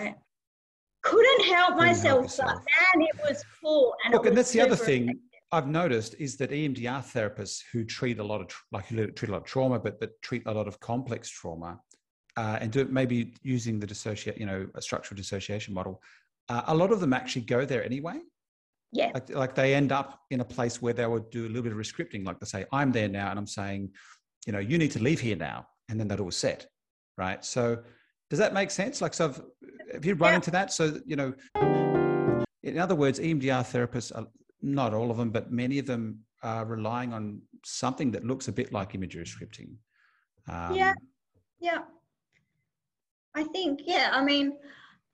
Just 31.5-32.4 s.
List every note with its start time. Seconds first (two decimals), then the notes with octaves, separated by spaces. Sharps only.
31.55 G#4
31.61 D3 F3 B3 D#4 G4
31.95 F4
32.28 B2 G#3 D4 F4